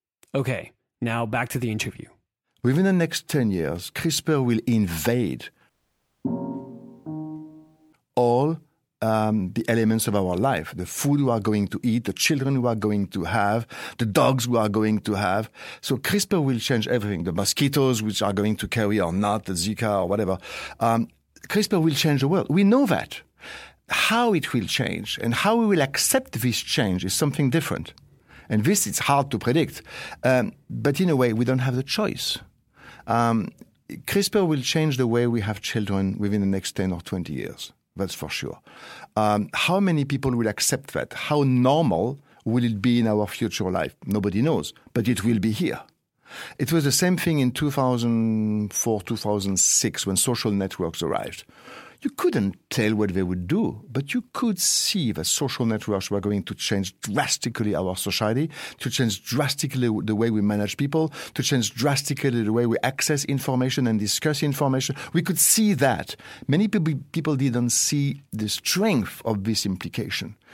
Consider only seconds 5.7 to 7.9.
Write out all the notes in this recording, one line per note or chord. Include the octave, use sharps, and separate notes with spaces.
C3 F3 A#3 C#4
D#3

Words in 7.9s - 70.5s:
all um, the elements of our life, the food we are going to eat, the children we are going to have, the dogs we are going to have. So CRISPR will change everything. The mosquitoes which are going to carry or not, the Zika or whatever. Um, CRISPR will change the world. We know that. How it will change and how we will accept this change is something different. And this is hard to predict. Um, but in a way, we don't have the choice. Um, CRISPR will change the way we have children within the next 10 or 20 years. That's for sure. Um, how many people will accept that? How normal will it be in our future life? Nobody knows, but it will be here. It was the same thing in 2004, 2006 when social networks arrived you couldn't tell what they would do, but you could see that social networks were going to change drastically our society, to change drastically the way we manage people, to change drastically the way we access information and discuss information. We could see that. Many people, people didn't see the strength of this implication.